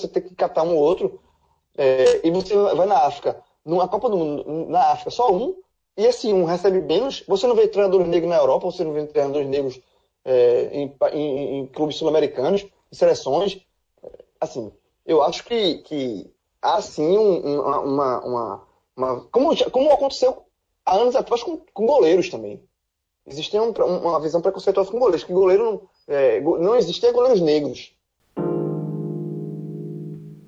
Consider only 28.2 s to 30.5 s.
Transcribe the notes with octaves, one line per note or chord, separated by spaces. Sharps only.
D#3 F3 G#3 D4 F4 G#4